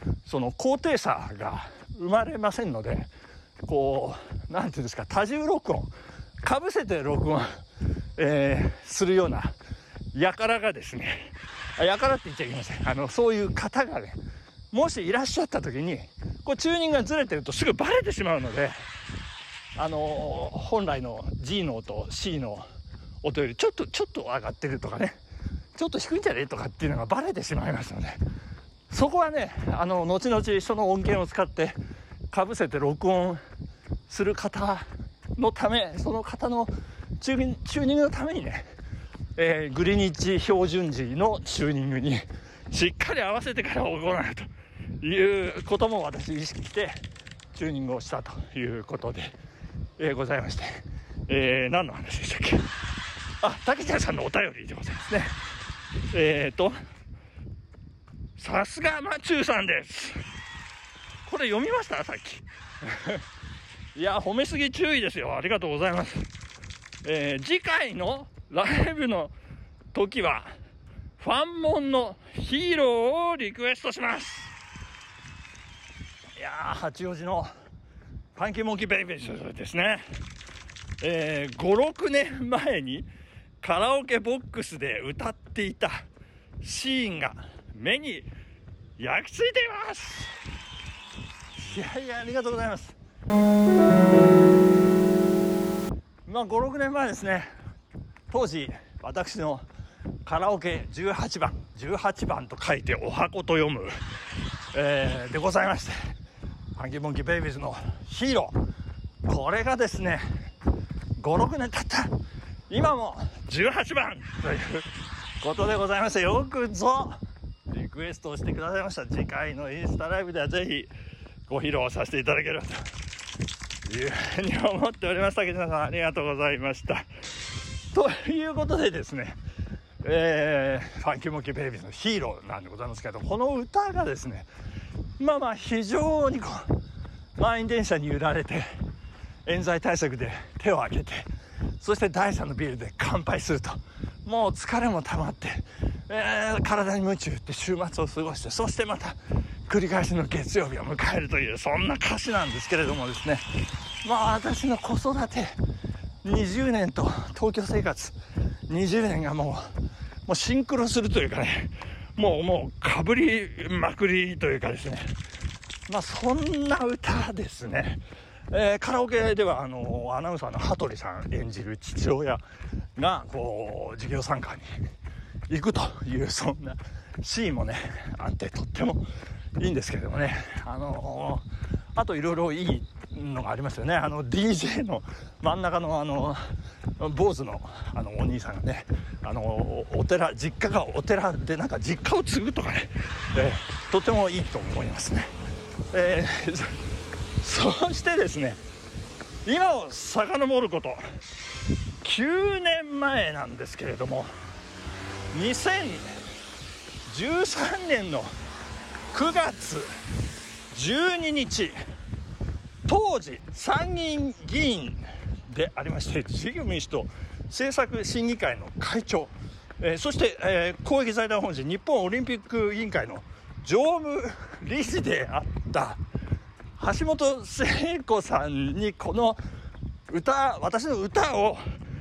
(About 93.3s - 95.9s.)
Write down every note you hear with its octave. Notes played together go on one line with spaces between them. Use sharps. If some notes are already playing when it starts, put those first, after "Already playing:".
Already playing: G#3 G#4
F#4
E4
F#3 F#4
E3 E4